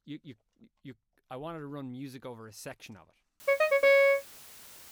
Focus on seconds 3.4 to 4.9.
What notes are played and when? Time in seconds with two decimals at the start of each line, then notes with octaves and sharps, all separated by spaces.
3.48 C#5
3.60 D#5
3.71 C#5
3.83 C#5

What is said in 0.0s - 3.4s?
You you you. I wanted to run music over a section of it,